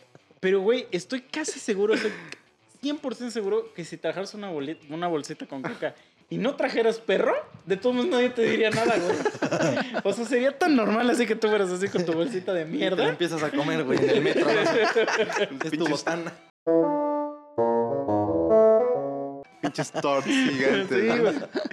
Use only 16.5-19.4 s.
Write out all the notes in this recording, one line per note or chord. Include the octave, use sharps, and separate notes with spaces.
E3
D4
A#2
C#3
G#2
E2
A3
B3
C#3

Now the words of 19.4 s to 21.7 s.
Pinches torts gigantes. Sí, ¿no? güey.